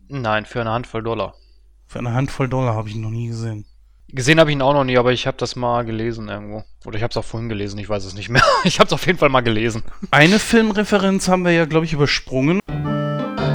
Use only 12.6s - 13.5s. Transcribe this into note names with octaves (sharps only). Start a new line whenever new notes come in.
E1 D3
G#3 D4 A4 D5
C4
D2 C3 A#4 F5